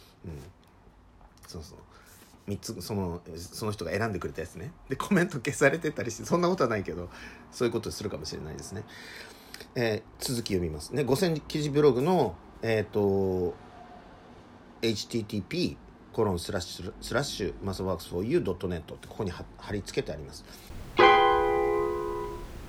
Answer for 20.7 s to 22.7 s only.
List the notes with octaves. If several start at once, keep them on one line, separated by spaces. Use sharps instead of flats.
F4 G#4 B4 D#5 G5 C6